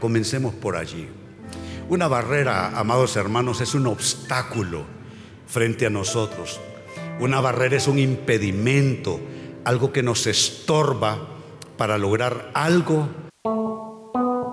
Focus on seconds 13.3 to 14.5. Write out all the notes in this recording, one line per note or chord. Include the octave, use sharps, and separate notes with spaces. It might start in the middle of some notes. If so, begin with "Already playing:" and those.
A3
B3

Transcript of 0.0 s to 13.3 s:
Comencemos por allí. Una barrera, amados hermanos, es un obstáculo frente a nosotros. Una barrera es un impedimento, algo que nos estorba para lograr algo